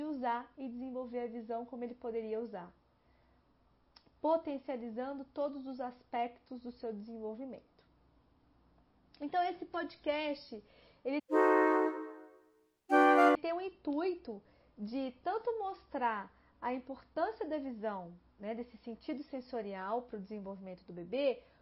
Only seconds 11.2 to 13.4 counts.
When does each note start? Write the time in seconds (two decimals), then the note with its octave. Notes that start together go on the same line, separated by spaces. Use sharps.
11.30 D#4 F#4 A4 C5
12.88 D4 F#4 B4 G5
13.17 F5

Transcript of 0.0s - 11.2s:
usar e desenvolver a visão como ele poderia usar, potencializando todos os aspectos do seu desenvolvimento. Então esse podcast ele